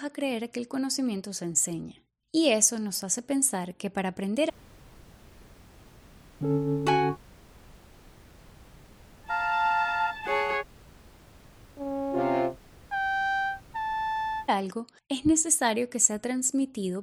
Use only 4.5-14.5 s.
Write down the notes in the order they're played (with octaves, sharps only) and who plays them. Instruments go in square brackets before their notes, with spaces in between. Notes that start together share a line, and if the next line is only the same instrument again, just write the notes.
[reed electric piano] D3 C#4 A4
[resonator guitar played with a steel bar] F#4 G#5
[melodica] F5 A#5 [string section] A5
[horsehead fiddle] G#4 C#5 [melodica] F#5
[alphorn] C#4
[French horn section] C3 F4
[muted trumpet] G5
A5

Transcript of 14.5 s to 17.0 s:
algo es necesario que sea transmitido